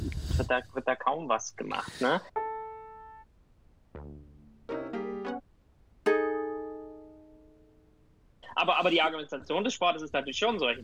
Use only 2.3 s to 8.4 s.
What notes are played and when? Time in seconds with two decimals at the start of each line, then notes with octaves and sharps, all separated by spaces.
2.36 A4
3.95 D2
4.69 C3 C#4 D#4 E4 A#4
4.93 G3 A#3 G4 G#4
5.25 B3 C#4 F#5
6.06 D#4 G#4 A4